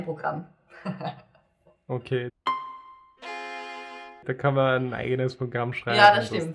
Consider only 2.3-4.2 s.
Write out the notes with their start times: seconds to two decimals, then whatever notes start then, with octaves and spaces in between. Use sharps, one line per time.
2.47 C6
3.20 C4 F4 G#4